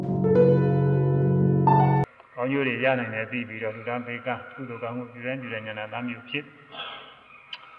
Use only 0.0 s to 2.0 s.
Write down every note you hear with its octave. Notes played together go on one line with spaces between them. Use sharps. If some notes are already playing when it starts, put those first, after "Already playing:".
Already playing: F#1 C#3 F#3
F#2
A4
F#1 B4
C#3
F#3
F#2
F#1
C#3 A5
F#5